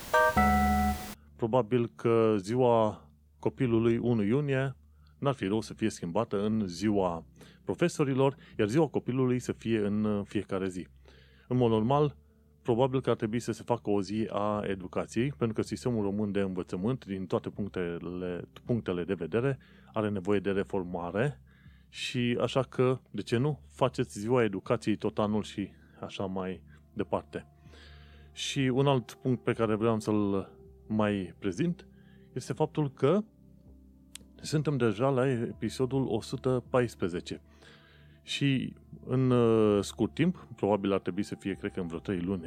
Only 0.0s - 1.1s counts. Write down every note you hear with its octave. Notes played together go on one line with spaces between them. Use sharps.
B4 D#5 A#5 D6 G6
D2 G#3 F#5 E6 B6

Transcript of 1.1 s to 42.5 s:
probabil că ziua copilului 1 iunie n-ar fi rău să fie schimbată în ziua profesorilor, iar ziua copilului să fie în fiecare zi. În mod normal, probabil că ar trebui să se facă o zi a educației, pentru că sistemul român de învățământ, din toate punctele, punctele de vedere, are nevoie de reformare și așa că, de ce nu, faceți ziua educației tot anul și așa mai departe. Și un alt punct pe care vreau să-l mai prezint este faptul că suntem deja la episodul 114. Și în uh, scurt timp, probabil ar trebui să fie, cred că în vreo 3 luni,